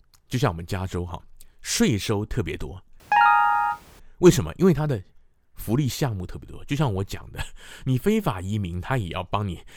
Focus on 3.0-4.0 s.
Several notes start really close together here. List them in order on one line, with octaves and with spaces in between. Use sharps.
G#5 A#5 F6 D#6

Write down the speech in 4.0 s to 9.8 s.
为什么？因为它的福利项目特别多。就像我讲的，你非法移民，他也要帮你